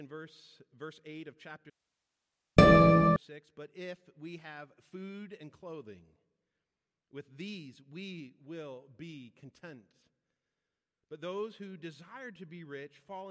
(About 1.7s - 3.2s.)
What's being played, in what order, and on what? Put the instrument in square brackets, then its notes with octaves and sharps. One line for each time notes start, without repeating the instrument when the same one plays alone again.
[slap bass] E3 G#3 [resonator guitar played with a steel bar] D5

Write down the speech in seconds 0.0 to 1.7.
in verse, verse 8 of chapter